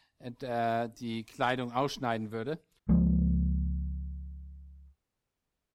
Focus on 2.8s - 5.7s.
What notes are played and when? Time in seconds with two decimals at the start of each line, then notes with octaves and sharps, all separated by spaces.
2.89 C#2 F3 G#3 A#3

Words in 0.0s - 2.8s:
äh, die Kleidung ausschneiden würde.